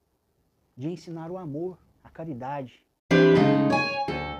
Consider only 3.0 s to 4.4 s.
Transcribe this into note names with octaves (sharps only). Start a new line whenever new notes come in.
E3 C4 D4 G4 B4
C#3 G#3 A3 D#4
C#5 G#5
D2 A4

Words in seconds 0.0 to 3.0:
De ensinar o amor, a caridade,